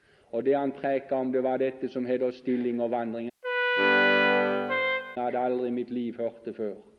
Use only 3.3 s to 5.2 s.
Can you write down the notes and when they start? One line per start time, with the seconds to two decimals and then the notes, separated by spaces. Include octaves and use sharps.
3.45 B4
3.76 G2 D3 G3 B3
4.69 C5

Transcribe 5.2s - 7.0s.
Jeg hadde aldri i mitt liv hørt det før.